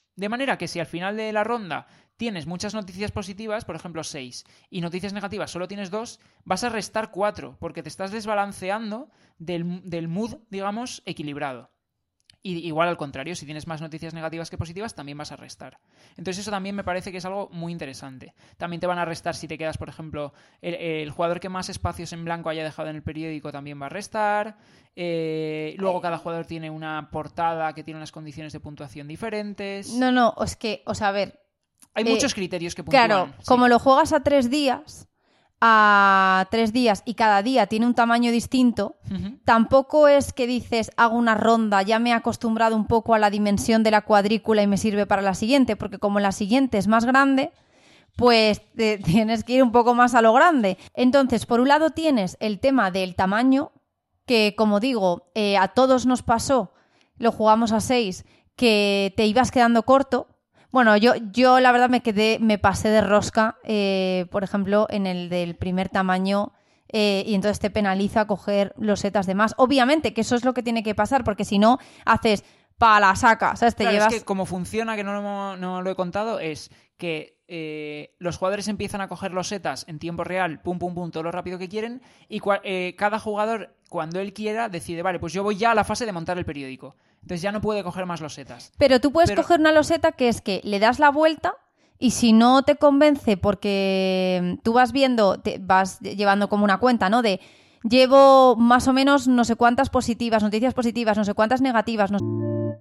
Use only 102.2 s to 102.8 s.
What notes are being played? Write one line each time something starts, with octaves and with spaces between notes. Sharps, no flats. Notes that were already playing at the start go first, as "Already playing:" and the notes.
Already playing: A2 A3 D4 F4
D5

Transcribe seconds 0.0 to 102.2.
De manera que si al final de la ronda tienes muchas noticias positivas, por ejemplo 6, y noticias negativas solo tienes 2, vas a restar 4, porque te estás desbalanceando del, del mood, digamos, equilibrado. Y igual al contrario, si tienes más noticias negativas que positivas, también vas a restar. Entonces eso también me parece que es algo muy interesante. También te van a restar si te quedas, por ejemplo, el, jugador que más espacios en blanco haya dejado en el periódico también va a restar. Eh, luego cada jugador tiene una portada que tiene unas condiciones de puntuación diferentes. No, no, es que, o sea, a ver. Hay muchos eh, criterios que puntúan. Claro, como lo juegas a tres días, a tres días y cada día tiene un tamaño distinto, tampoco es que dices hago una ronda, ya me he acostumbrado un poco a la dimensión de la cuadrícula y me sirve para la siguiente, porque como la siguiente es más grande, pues tienes que ir un poco más a lo grande. Entonces, por un lado tienes el tema del tamaño, que como digo, eh, a todos nos pasó, lo jugamos a seis, que te ibas quedando corto, bueno, yo, yo la verdad me quedé, me pasé de rosca, eh, por ejemplo, en el del primer tamaño. Eh, y entonces te penaliza coger los setas de más. Obviamente que eso es lo que tiene que pasar, porque si no, haces para la saca. ¿sabes? Te llevas... Es que como funciona, que no lo, he contado, es que eh, los jugadores empiezan a coger los setas en tiempo real, pum, pum, pum, todo lo rápido que quieren, y cada jugador, cuando él quiera, decide, vale, pues yo voy ya a la fase de montar el periódico. Entonces ya no puede coger más losetas. Pero tú puedes coger una loseta que es que le das la vuelta y si no te convence porque tú vas viendo, te vas llevando como una cuenta, ¿no? De llevo más o menos no sé cuántas positivas, noticias positivas, no sé cuántas negativas, no